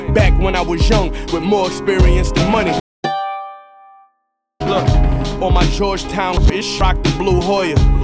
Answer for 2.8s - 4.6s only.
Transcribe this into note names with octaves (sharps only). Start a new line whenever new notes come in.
D5 G5